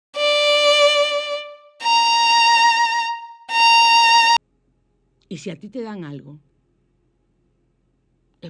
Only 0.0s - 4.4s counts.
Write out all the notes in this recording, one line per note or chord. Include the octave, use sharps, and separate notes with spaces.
D5
A#5
A#5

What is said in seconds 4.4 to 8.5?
Y si a ti te dan algo, es